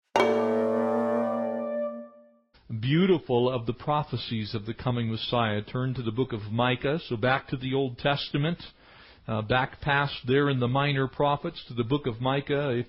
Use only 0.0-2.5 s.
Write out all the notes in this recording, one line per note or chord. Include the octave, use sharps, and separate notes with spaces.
A2 A#3 A4 D5 A#5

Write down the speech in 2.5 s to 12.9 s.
beautiful of the prophecies of the coming Messiah. Turn to the book of Micah, so back to the Old Testament, uh, back past there in the minor prophets to the book of Micah.